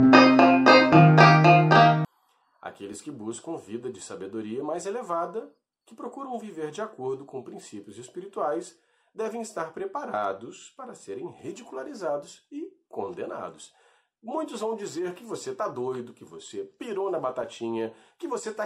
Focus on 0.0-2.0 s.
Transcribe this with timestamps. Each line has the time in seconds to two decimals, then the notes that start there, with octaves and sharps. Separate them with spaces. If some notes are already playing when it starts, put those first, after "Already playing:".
Already playing: C3
0.13 D#4 C5 D#5
0.39 F3
0.66 D#4 C5 D#5
0.92 D#3 F3
1.18 A#3 D#4 G4
1.44 F3
1.71 A#3 D#4 G4